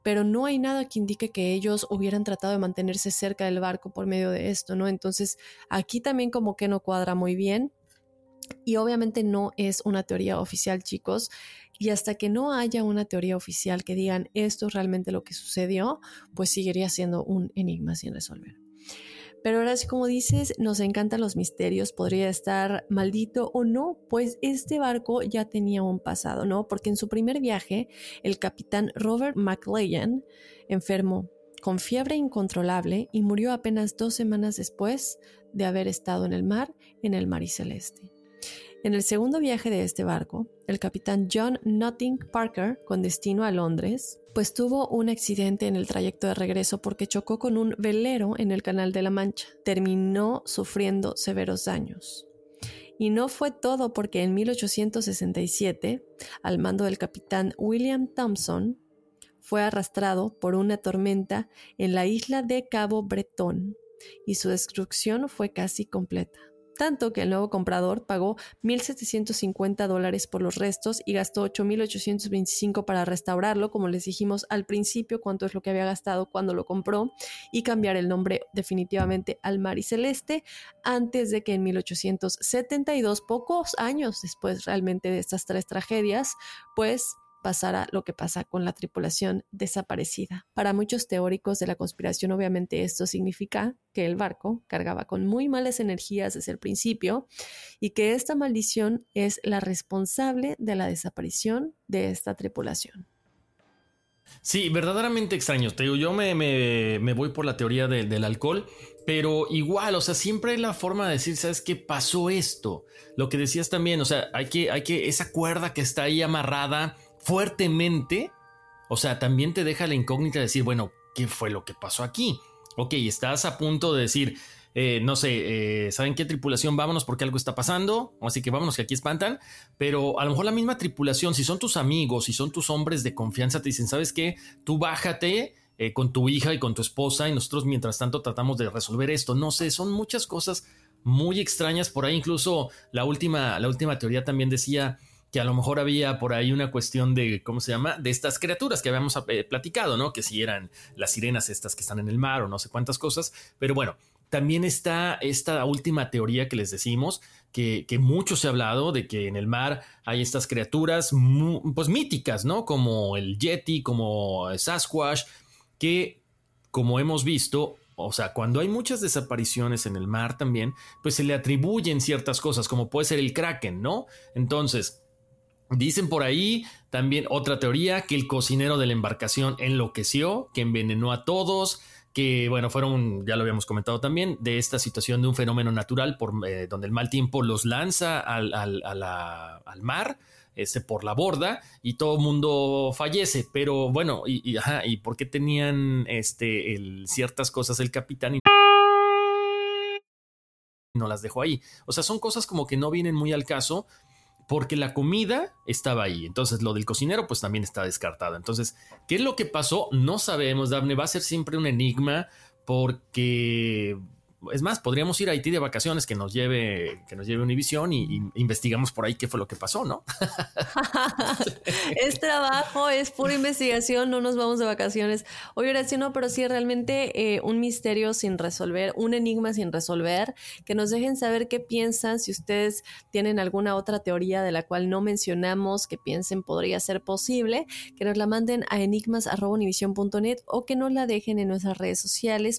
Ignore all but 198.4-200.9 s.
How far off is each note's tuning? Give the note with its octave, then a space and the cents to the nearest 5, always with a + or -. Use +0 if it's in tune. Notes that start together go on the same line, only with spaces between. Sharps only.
G#4 -40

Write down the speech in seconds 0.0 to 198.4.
pero no hay nada que indique que ellos hubieran tratado de mantenerse cerca del barco por medio de esto, ¿no? Entonces, aquí también como que no cuadra muy bien. Y obviamente no es una teoría oficial, chicos. Y hasta que no haya una teoría oficial que digan esto es realmente lo que sucedió, pues seguiría siendo un enigma sin resolver. Pero ahora sí, como dices, nos encantan los misterios, podría estar maldito o no, pues este barco ya tenía un pasado, ¿no? Porque en su primer viaje, el capitán Robert McLean enfermó con fiebre incontrolable y murió apenas dos semanas después de haber estado en el mar, en el mar celeste. En el segundo viaje de este barco, el capitán John Notting Parker, con destino a Londres, pues tuvo un accidente en el trayecto de regreso porque chocó con un velero en el Canal de la Mancha. Terminó sufriendo severos daños. Y no fue todo porque en 1867, al mando del capitán William Thompson, fue arrastrado por una tormenta en la isla de Cabo Bretón y su destrucción fue casi completa tanto que el nuevo comprador pagó 1.750 dólares por los restos y gastó 8.825 para restaurarlo, como les dijimos al principio, cuánto es lo que había gastado cuando lo compró, y cambiar el nombre definitivamente al Mar y Celeste, antes de que en 1872, pocos años después realmente de estas tres tragedias, pues pasara lo que pasa con la tripulación desaparecida. Para muchos teóricos de la conspiración, obviamente esto significa que el barco cargaba con muy malas energías desde el principio y que esta maldición es la responsable de la desaparición de esta tripulación. Sí, verdaderamente extraño. Te digo, yo me, me, voy por la teoría del alcohol, pero igual, o sea, siempre hay la forma de decir, ¿sabes qué pasó esto? Lo que decías también, o sea, hay que, hay que, esa cuerda que está ahí amarrada fuertemente, o sea, también te deja la incógnita de decir, bueno, ¿qué fue lo que pasó aquí? Ok, estás a punto de decir, eh, no sé, eh, ¿saben qué tripulación? Vámonos porque algo está pasando, así que vámonos que aquí espantan, pero a lo mejor la misma tripulación, si son tus amigos, si son tus hombres de confianza, te dicen, ¿sabes qué? Tú bájate. Eh, con tu hija y con tu esposa y nosotros mientras tanto tratamos de resolver esto. No sé, son muchas cosas muy extrañas por ahí. Incluso la última, la última teoría también decía que a lo mejor había por ahí una cuestión de, ¿cómo se llama? De estas criaturas que habíamos eh, platicado, ¿no? Que si eran las sirenas estas que están en el mar o no sé cuántas cosas. Pero bueno, también está esta última teoría que les decimos, que, que mucho se ha hablado de que en el mar hay estas criaturas pues míticas, ¿no? Como el Yeti, como Sasquatch, que como hemos visto, o sea, cuando hay muchas desapariciones en el mar también, pues se le atribuyen ciertas cosas, como puede ser el kraken, ¿no? Entonces, Dicen por ahí también otra teoría que el cocinero de la embarcación enloqueció, que envenenó a todos, que bueno, fueron, ya lo habíamos comentado también, de esta situación de un fenómeno natural por, eh, donde el mal tiempo los lanza al, al, mar, ese por la borda y todo el mundo fallece. Pero bueno, y, y, ajá, ¿y por qué tenían este, ciertas cosas el capitán y